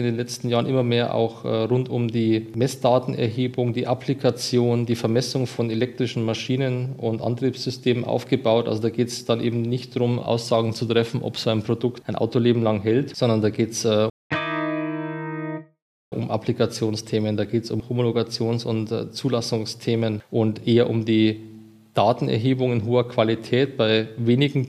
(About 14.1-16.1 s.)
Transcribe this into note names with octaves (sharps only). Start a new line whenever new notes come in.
D#3 D#4 E4 D#5 D6